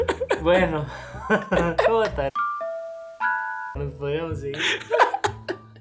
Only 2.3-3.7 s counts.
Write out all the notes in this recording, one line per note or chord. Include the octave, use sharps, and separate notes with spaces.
D6 F6
E5
A5 B5 F6 F#6 G#6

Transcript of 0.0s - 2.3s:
Bueno. ¿Cómo está?